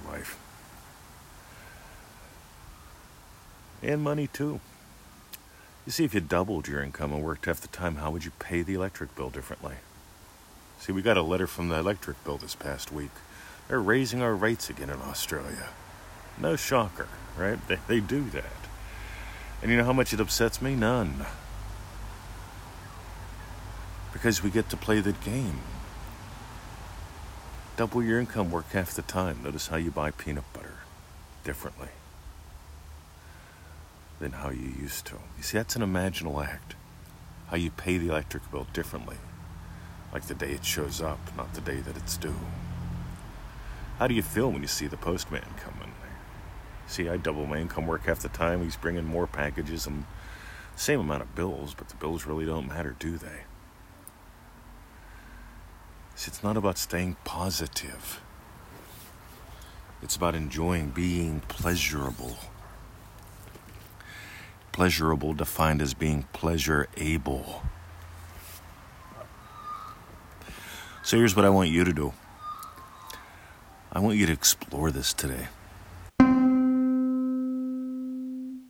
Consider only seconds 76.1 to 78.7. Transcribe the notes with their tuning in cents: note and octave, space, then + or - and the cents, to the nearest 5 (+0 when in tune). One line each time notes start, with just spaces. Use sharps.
C4 -25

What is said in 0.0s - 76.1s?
life. And money, too. You see, if you doubled your income and worked half the time, how would you pay the electric bill differently? See, we got a letter from the electric bill this past week. They're raising our rates again in Australia. No shocker, right? They, they do that. And you know how much it upsets me? None. Because we get to play the game. Double your income, work half the time. Notice how you buy peanut butter differently than how you used to. You see, that's an imaginal act. How you pay the electric bill differently, like the day it shows up, not the day that it's due. How do you feel when you see the postman coming? See, I double my income, work half the time. He's bringing more packages and same amount of bills, but the bills really don't matter, do they? See, it's not about staying positive. It's about enjoying being pleasurable. Pleasurable defined as being pleasure able. So here's what I want you to do I want you to explore this today.